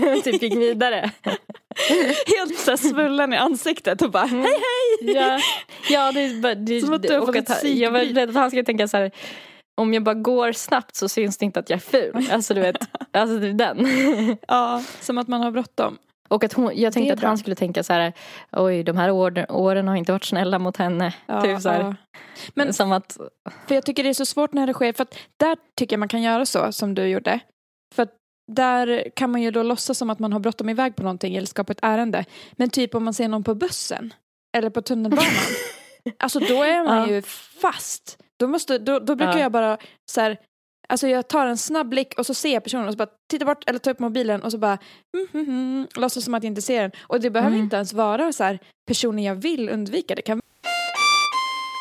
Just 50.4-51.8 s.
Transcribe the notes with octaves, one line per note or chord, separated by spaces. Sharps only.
F5
D6
C6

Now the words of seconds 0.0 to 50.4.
hej! typ gick vidare. Helt så svullen i ansiktet och bara hej hej. ja, ja det, är bara- det, Som att du har fått ett Jag var rädd att han skulle tänka så här. Om jag bara går snabbt så syns det inte att jag är ful. Alltså du vet, alltså den. Ja, som att man har bråttom. Och att hon, jag tänkte att bra. han skulle tänka så här. Oj, de här år, åren har inte varit snälla mot henne. Ja, typ så ja. Men- Som att, För jag tycker det är så svårt när det sker, för att där tycker jag man kan göra så som du gjorde. För att där kan man ju då låtsas som att man har bråttom iväg på någonting eller ska på ett ärende. Men typ om man ser någon på bussen eller på tunnelbanan. alltså då är man Ja. ju fast. Då, måste, då, då brukar Ja. jag bara så här, Alltså jag tar en snabb blick och så ser jag personen och så bara tittar bort eller tar upp mobilen och så bara mm, mm, mm, låtsas som att jag inte ser den. Och det behöver Mm. inte ens vara så här personer jag vill undvika. Det kan